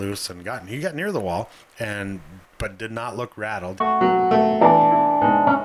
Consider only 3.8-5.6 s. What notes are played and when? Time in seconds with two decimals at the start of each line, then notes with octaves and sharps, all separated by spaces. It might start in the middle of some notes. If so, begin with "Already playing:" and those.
Already playing: A3 F#4
4.01 F#3
4.31 A3
4.61 E3 D4
4.91 E4
5.21 G#2
5.47 C#4